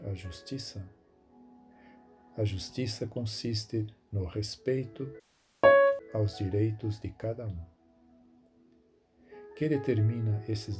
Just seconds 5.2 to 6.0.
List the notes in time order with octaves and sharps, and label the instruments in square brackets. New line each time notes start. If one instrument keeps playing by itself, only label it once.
[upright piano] C#5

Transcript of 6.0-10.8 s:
aos direitos de cada um. Que determina esses